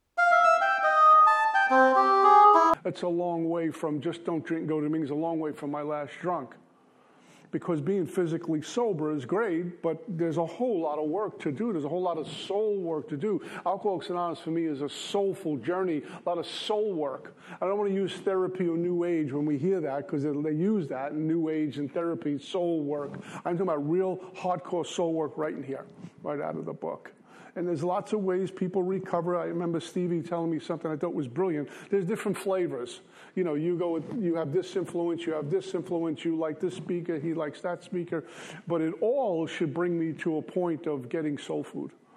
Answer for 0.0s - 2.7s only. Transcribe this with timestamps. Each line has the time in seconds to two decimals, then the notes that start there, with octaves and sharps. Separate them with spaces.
0.18 F5
0.31 E5
0.44 E6
0.61 G5
0.83 D#5
1.27 A5
1.54 G5
1.70 C4
1.96 G4
2.24 G#4
2.54 E4